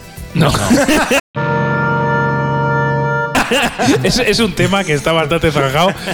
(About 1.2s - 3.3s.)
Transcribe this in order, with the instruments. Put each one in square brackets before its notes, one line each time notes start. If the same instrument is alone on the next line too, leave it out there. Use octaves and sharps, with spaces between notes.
[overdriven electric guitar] C#2 E3 [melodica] A#4 D5